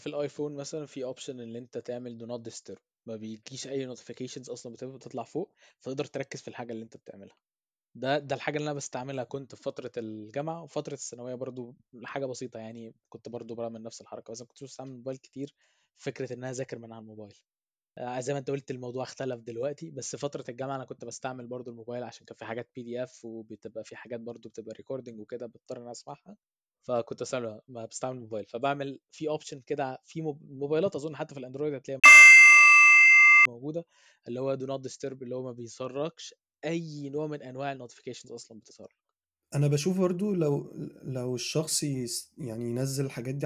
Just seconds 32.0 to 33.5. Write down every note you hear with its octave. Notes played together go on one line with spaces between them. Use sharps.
D6 C7 E7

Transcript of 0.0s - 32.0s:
في ال iPhone مثلا في option إن أنت تعمل do not disturb ما بيجيش أي notifications أصلا بتطلع فوق فتقدر تركز في الحاجة اللي أنت بتعملها. ده ده الحاجة اللي أنا بستعملها كنت في فترة الجامعة وفترة الثانوية برضو حاجة بسيطة يعني كنت برضو بعمل نفس الحركة بس ما كنتش بستعمل الموبايل كتير فكرة إن أنا أذاكر من على الموبايل. آه، زي ما أنت قلت الموضوع اختلف دلوقتي بس فترة الجامعة أنا كنت بستعمل برضو الموبايل عشان كان في حاجات PDF وبتبقى في حاجات برضو بتبقى recording وكده بضطر إن أنا أسمعها فكنت بستعمل ما بستعمل الموبايل. فبعمل في option كده في موب- موبايلات أظن حتى في ال Android هتلاقيها